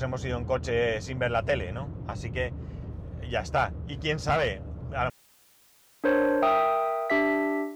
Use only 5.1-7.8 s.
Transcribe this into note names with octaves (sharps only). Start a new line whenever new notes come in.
D4 A#4 C5 C#5
A#4 E5 G5 D#6
D4 G4 E5 B6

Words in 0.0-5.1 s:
hemos ido en coche sin ver la tele, ¿no? Así que ya está. Y quién sabe, a lo